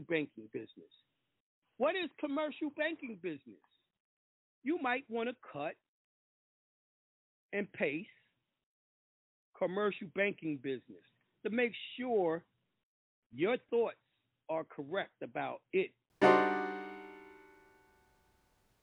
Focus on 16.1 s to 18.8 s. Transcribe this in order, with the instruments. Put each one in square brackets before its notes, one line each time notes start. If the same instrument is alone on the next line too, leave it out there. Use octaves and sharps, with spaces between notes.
[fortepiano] G3 D4 D#4 F#4 A4 C5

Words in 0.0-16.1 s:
banking business. What is commercial banking business? You might want to cut and paste commercial banking business to make sure your thoughts are correct about it